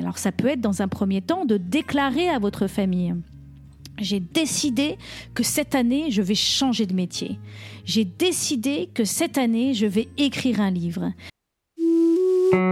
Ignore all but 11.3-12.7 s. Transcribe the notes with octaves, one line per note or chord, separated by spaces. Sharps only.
E4
F#4
F#3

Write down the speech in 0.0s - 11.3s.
Alors ça peut être dans un premier temps de déclarer à votre famille j'ai décidé que cette année, je vais changer de métier. J'ai décidé que cette année, je vais écrire un livre.